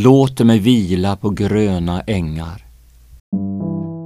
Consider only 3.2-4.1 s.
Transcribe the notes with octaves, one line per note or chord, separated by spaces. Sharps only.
G2
E3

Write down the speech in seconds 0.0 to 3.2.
låter mig vila på gröna ängar.